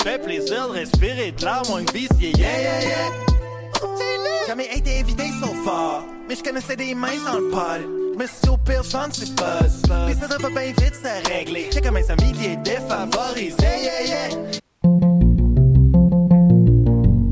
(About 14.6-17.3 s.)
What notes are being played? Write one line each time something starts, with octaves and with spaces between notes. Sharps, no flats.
F3
F3
A#1
A#1
C3
C2
F3
F3
F3
A#2
A#1
A#2
F#1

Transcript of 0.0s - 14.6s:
Fait plaisir de respirer de l'air moins vicié, yeah, yeah, yeah. Jamais été invité so far, mais je connaissais des mains dans le pod. Mais si au pire, je c'est buzz. Pis ça devrait bien vite se régler. J'ai comme un défavorisé, yeah, yeah.